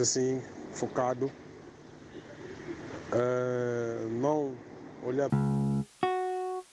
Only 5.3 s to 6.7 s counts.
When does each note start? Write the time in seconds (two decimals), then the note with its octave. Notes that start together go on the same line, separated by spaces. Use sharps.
5.32 C#2
6.03 F#4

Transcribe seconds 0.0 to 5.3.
assim, focado. Uh, não olhar